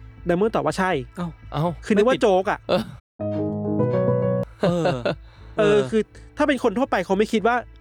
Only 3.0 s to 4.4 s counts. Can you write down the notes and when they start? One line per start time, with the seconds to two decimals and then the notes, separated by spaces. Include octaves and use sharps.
3.19 G#2 D#5
3.35 D#3 G#3
3.49 G#2
3.64 D#3 G#3
3.79 B2 B4
3.93 F#3 C#5
4.07 B2 B4
4.22 F#3 C#5